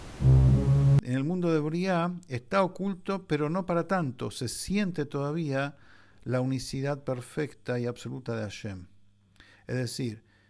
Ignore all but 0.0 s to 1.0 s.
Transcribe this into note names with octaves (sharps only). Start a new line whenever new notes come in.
C2
C#3